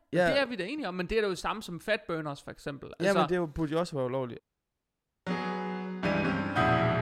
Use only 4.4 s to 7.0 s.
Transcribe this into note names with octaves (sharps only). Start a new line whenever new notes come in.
F#3 B3 G#4
C#2 G2 E3 G3 D#7
G2 C4 C#4
E1 A#1 E4 F#5 D#6 G6